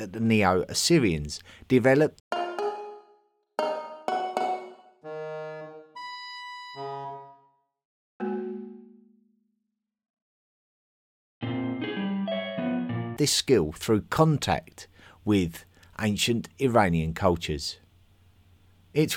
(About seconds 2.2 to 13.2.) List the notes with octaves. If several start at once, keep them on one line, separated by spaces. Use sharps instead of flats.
F4
G#4
D#4
F#4
F#4
D#3
B5
C#3
G#3 A#3 F#4
A#2 C4
D#4 G#4
G3
C#5 E5
F3 B3
A#2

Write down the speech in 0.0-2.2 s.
that the Neo Assyrians developed